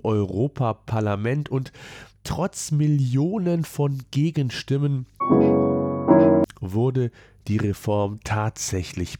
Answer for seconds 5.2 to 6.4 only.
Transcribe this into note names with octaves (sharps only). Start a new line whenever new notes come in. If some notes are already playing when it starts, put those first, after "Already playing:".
Already playing: C#6
F#2 C#3 G#3 B3 E4
F#2 D#3 A#3 E4